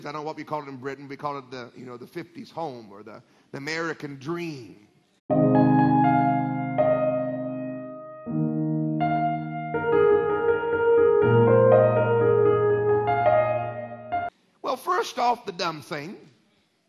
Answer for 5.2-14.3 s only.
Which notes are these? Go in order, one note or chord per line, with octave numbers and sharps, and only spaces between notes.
C3 D#3 G#3 D#5
G#5
G#5
F5
D#5
D#3 A#3
F5
A#4
G#4
G#4
A#4
A#4
A#4
G#4
A#2 G#3 A#4
C5
D#5
A#4
G#4
G#4
G#4
G#5
F5
D#5
F5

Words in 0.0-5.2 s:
I don't know what we call it in Britain. We call it the, you know, the 50s home or the, the American dream.